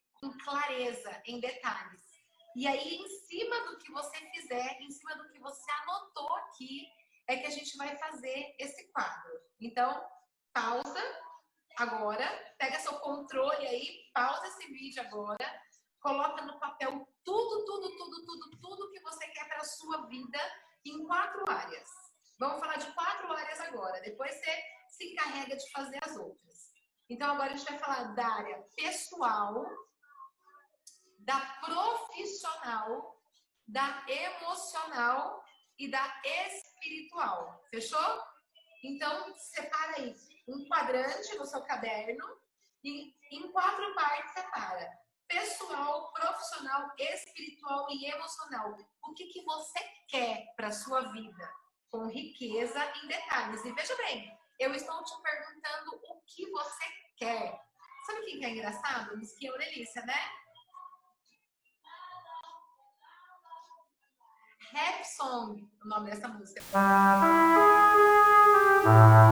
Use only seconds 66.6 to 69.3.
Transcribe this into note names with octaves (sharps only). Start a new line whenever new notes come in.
G3
E4
G#4
G#4
G4
A2